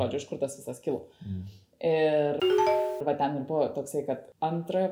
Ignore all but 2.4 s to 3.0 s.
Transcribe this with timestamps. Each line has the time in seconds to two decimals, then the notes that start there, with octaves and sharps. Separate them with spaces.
2.42 F#4
2.50 G#4
2.58 A5
2.67 D#5